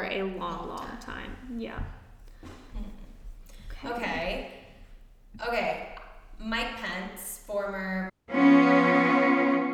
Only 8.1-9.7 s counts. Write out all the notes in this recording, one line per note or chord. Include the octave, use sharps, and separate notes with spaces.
F3 B3 C#4 F4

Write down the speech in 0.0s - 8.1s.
a long, long time. Yeah. Okay. Okay. Mike Pence, former